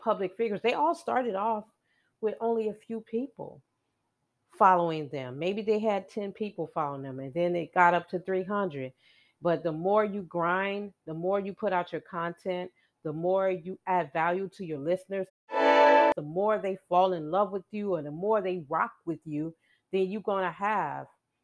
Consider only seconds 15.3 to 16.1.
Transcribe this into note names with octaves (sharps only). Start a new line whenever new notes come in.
C#4 E4 A4 B4 D5 A5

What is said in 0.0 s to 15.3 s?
public figures. They all started off with only a few people following them maybe they had 10 people following them and then it got up to 300 but the more you grind, the more you put out your content, the more you add value to your listeners,